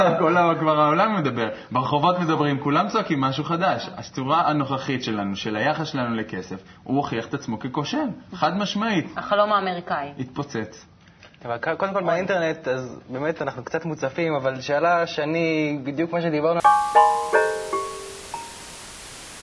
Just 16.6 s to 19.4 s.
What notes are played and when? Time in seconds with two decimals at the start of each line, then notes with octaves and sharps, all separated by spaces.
16.64 C#5 G#5 C#6 D6
16.95 A#4 D#5 G#5 B5 C6
17.33 G4 A4 C5 C#5 D#5 A#5
17.73 G4
18.34 A#5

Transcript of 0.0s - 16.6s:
כל העולם מדבר. ברחובות מדברים, כולם צועקים משהו חדש. הצורה הנוכחית שלנו, של היחס שלנו לכסף, הוא הוכיח את עצמו ככושל, חד משמעית. החלום האמריקאי. התפוצץ. אבל קודם כל באינטרנט, אז באמת אנחנו קצת מוצפים, אבל שאלה שאני, בדיוק מה שדיברנו